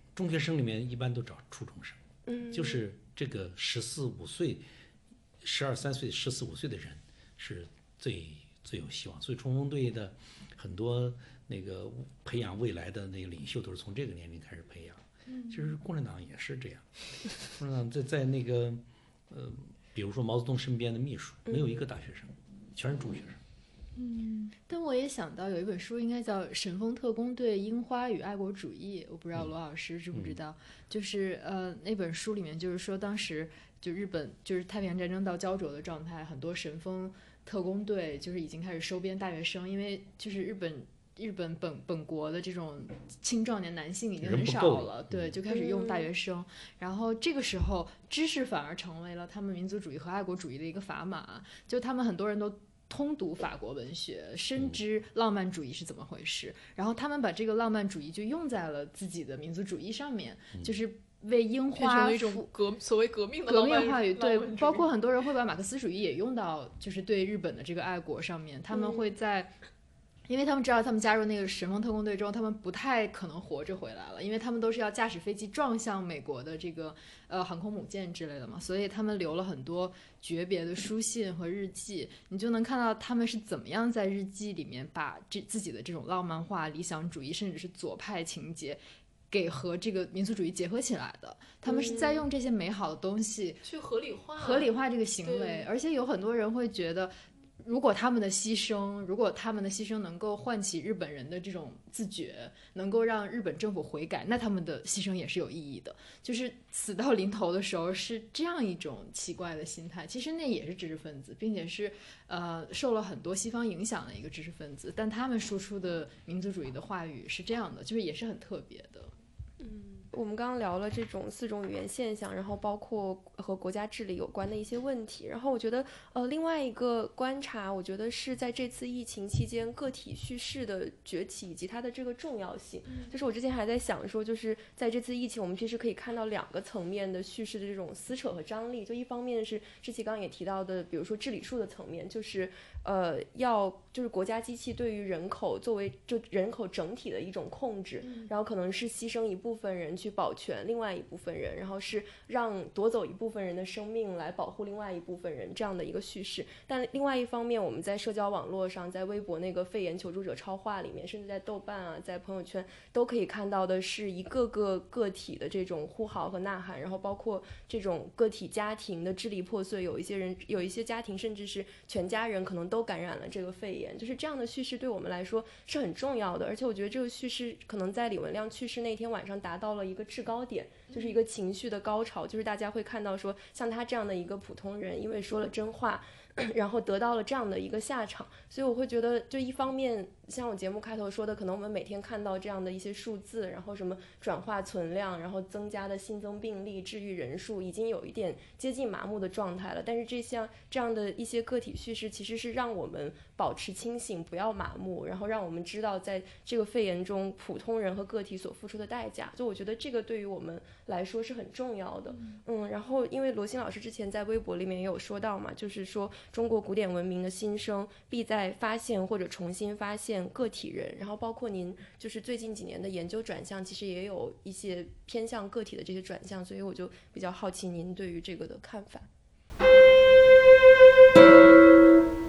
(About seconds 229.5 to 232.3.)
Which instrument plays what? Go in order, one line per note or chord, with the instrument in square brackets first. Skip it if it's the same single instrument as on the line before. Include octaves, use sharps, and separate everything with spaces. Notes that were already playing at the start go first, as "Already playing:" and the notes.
[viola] C5
[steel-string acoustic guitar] E4 A#4 C#5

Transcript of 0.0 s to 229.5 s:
中学生里面一般都找初中生，嗯，就是这个十四五岁、十二三岁、十四五岁的人是最最有希望。所以冲锋队的很多那个培养未来的那个领袖都是从这个年龄开始培养。其实共产党也是这样，共产党在在那个呃，比如说毛泽东身边的秘书没有一个大学生，全是中学生。嗯。但我也想到有一本书，应该叫《神风特工队：樱花与爱国主义》，我不知道罗老师知不知道。就是呃，那本书里面就是说，当时就日本就是太平洋战争到焦灼的状态，很多神风特工队就是已经开始收编大学生，因为就是日本日本本本国的这种青壮年男性已经很少了，了对，就开始用大学生。然后这个时候，知识反而成为了他们民族主义和爱国主义的一个砝码。就他们很多人都通读法国文学，深嗯知浪漫主义是怎么回事，然后他们把这个浪漫主义就用在了自己的民族主义上面，嗯就是为樱花了一种革所谓革命的革命话语，对包括很多人会把马克思主义也用到，就是对日本的这个爱国上面，他们会在。因为他们知道，他们加入那个神风特工队之后，他们不太可能活着回来了，因为他们都是要驾驶飞机撞向美国的这个呃航空母舰之类的嘛，所以他们留了很多诀别的书信和日记，你就能看到他们是怎么样在日记里面把这自己的这种浪漫化、理想主义，甚至是左派情节。给和这个民族主义结合起来的，他们是在用这些美好的东西去合理化合理化这个行为，而且有很多人会觉得，如果他们的牺牲，如果他们的牺牲能够唤起日本人的这种自觉，能够让日本政府悔改，那他们的牺牲也是有意义的。就是死到临头的时候是这样一种奇怪的心态，其实那也是知识分子，并且是呃受了很多西方影响的一个知识分子，但他们输出的民族主义的话语是这样的，就是也是很特别的。嗯我们刚刚聊了这种四种语言现象，然后包括和国家治理有关的一些问题。然后我觉得，呃，另外一个观察，我觉得是在这次疫情期间，个体叙事的崛起以及它的这个重要性。就是我之前还在想说，就是在这次疫情，我们其实可以看到两个层面的叙事的这种撕扯和张力。就一方面是志奇刚刚也提到的，比如说治理术的层面，就是呃，要就是国家机器对于人口作为就人口整体的一种控制，然后可能是牺牲一部分人去保全另外一部分人，然后是让夺走一部分人的生命来保护另外一部分人这样的一个叙事。但另外一方面，我们在社交网络上，在微博那个肺炎求助者超话里面，甚至在豆瓣啊，在朋友圈都可以看到的是一个个个体的这种呼号和呐喊，然后包括这种个体家庭的支离破碎，有一些人，有一些家庭甚至是全家人可能都感染了这个肺炎，就是这样的叙事对我们来说是很重要的。而且我觉得这个叙事可能在李文亮去世那天晚上达到了一个制高点，就是一个情绪的高潮，就是大家会看到说，像他这样的一个普通人，因为说了真话，然后得到了这样的一个下场，所以我会觉得，就一方面，像我节目开头说的，可能我们每天看到这样的一些数字，然后什么转化存量，然后增加的新增病例、治愈人数，已经有一点接近麻木的状态了。但是这项这样的一些个体叙事，其实是让我们保持清醒，不要麻木，然后让我们知道在这个肺炎中，普通人和个体所付出的代价。就我觉得这个对于我们来说是很重要的。嗯，然后因为罗欣老师之前在微博里面也有说到嘛，就是说中国古典文明的新生必在发现或者重新发现个体人，然后包括您就是最近几年的研究转向，其实也有一些偏向个体的这些转向，所以我就比较好奇您对于这个的看法。